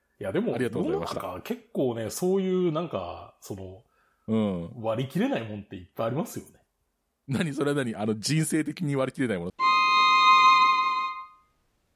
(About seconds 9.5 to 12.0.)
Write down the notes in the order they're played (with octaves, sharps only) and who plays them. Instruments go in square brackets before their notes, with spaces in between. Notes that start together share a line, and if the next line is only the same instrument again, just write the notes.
[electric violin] C6 D#6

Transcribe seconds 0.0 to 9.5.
いや、でも、ありがとうございました結構ね、そういうなんか、その、うん。割り切れないもんっていっぱいありますよね。何それは何？あの、人生的に割り切れないもの？